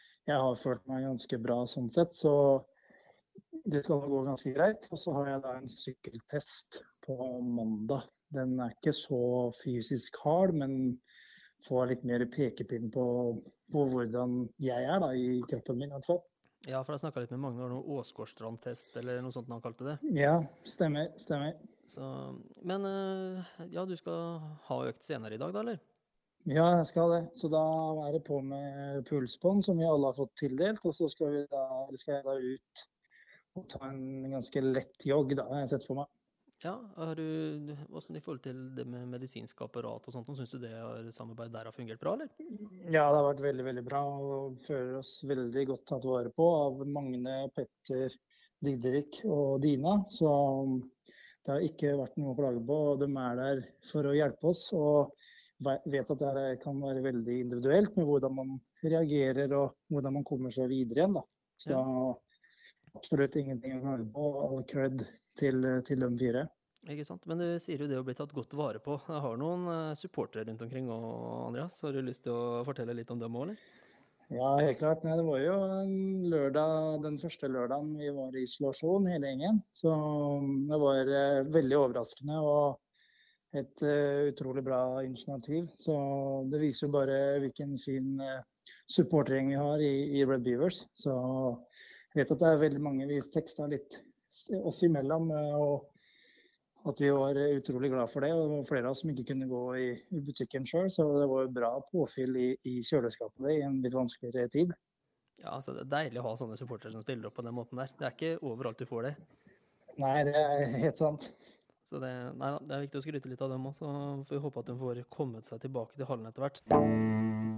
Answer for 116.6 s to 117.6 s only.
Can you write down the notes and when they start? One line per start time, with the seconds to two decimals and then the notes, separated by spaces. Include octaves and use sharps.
116.71 E2 A2 D3